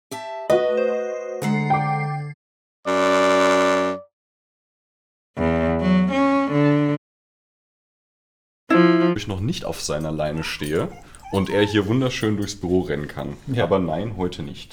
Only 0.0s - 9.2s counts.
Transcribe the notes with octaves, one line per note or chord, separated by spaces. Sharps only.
G4 E5 A5
A3 F#4 B4 D#5
C5
D3 G#3 A4 F#5 A#5 C7
G5 D6
F#2 D5
E2
F#3
C#4
D3
F3 E4